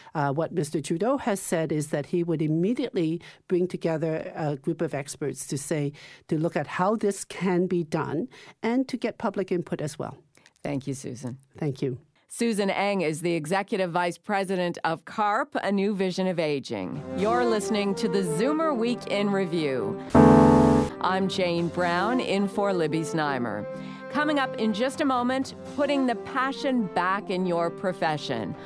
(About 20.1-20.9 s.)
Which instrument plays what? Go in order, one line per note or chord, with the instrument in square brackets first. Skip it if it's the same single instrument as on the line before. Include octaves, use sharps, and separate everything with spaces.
[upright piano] E2 D3 A3